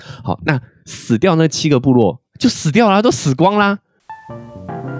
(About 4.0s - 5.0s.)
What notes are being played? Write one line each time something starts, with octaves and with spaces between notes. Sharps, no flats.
A5
C#2 A#2 D5
F#2
C3 E3 A3 G4 F5 G#5
C3 D4 E4 B4 F6